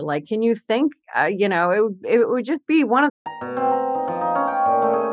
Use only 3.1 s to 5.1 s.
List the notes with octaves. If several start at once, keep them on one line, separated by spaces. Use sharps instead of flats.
A#5
B2
C4
A#5
D#4
F3
D#4
C#4
G5
A#2
A3
G#4